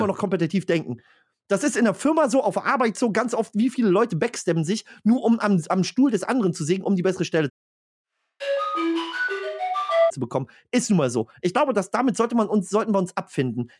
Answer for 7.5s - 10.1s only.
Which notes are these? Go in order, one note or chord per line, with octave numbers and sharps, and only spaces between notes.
C#5
D#6
E4
B5
F#6
G4
D#5
F#5
D6
E5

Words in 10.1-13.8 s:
zu bekommen. Ist nun mal so. Ich glaube, dass damit sollte man uns, sollten wir uns abfinden.